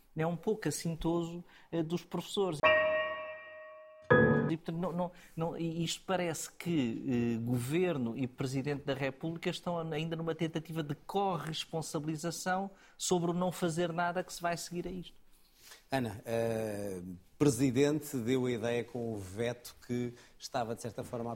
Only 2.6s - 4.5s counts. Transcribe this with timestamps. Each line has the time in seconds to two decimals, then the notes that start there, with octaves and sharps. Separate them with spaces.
2.63 D#5 C#6 A#6 D7 E7 F7
4.10 D#1 D2 B4 D#6 G#6